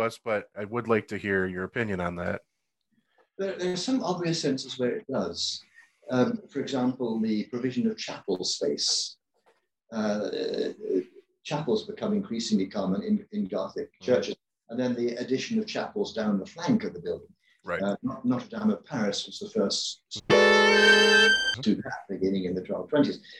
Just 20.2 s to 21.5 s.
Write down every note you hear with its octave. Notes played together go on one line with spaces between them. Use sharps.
G#3 F#4 A4 B4 D5
G6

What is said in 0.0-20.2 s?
us, but I would like to hear your opinion on that. There, there are some obvious senses where it does. Um, for example, the provision of chapel space. Uh, chapels become increasingly common in, in Gothic mm. churches. And then the addition of chapels down the flank of the building. Right. Uh, Notre Dame of Paris was the 1st mm-hmm.